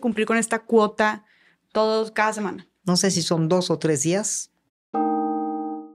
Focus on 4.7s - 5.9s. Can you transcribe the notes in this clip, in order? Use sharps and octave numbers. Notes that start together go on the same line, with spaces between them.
A3 D4 D#4 A#4 G5 D#6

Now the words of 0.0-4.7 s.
cumplir con esta cuota todos cada semana. No sé si son dos o tres días,